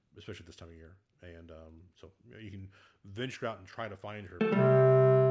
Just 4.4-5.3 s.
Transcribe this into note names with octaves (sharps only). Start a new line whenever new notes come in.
A3
C3 G3